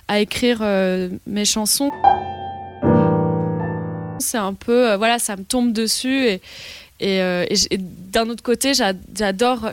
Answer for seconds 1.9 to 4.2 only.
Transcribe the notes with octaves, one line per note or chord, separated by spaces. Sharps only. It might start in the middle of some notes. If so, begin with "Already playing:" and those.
Already playing: A5
G5
A2 E3 G3 A#3 D4
A5